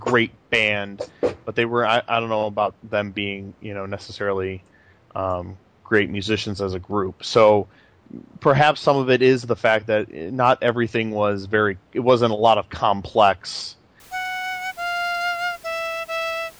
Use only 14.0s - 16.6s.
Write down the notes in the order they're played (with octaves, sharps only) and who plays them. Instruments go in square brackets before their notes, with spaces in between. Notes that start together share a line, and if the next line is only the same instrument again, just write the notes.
[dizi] F#5
F5
E5
E5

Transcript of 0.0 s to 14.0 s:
great band, but they were, I, I don't know about them being, you know, necessarily um, great musicians as a group. So, perhaps some of it is the fact that not everything was very it wasn't a lot of complex